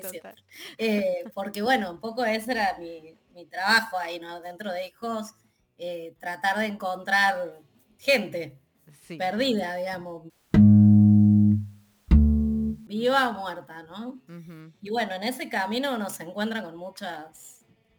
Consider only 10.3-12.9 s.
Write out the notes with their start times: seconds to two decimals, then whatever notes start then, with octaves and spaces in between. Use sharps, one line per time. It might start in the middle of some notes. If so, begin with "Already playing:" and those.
10.54 G#2
12.11 D2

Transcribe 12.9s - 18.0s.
viva o muerta, ¿no? Y bueno, en ese camino uno se encuentra con muchas